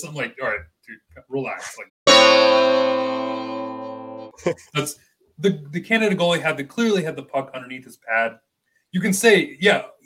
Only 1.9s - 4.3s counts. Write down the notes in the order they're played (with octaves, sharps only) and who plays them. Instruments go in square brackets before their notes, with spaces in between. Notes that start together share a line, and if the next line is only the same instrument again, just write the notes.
[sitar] A2 C4 C#5